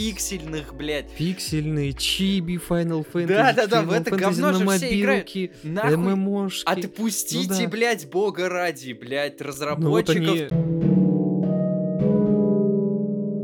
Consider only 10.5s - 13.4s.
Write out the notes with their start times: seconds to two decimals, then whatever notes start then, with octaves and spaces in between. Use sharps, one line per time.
10.51 D3 E3
10.81 D3 D#3 F#3 A3
11.43 D#5
11.99 D3 G#3 G#4 B4
12.26 G3